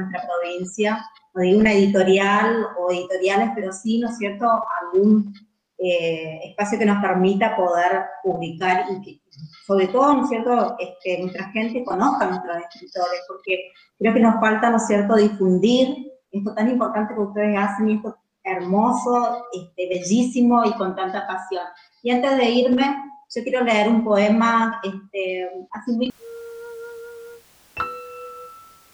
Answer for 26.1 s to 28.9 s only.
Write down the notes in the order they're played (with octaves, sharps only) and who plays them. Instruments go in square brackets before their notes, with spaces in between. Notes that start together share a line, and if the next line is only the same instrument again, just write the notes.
[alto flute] A#4
[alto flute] B4 [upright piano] E6 E7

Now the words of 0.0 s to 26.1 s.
nuestra provincia, no digo una editorial o editoriales, pero sí, ¿no es cierto?, algún eh, espacio que nos permita poder publicar y que, sobre todo, ¿no es cierto?, este, nuestra gente conozca a nuestros escritores, porque creo que nos falta, ¿no es cierto?, difundir esto tan importante que ustedes hacen y esto hermoso, este, bellísimo y con tanta pasión. Y antes de irme, yo quiero leer un poema este, así muy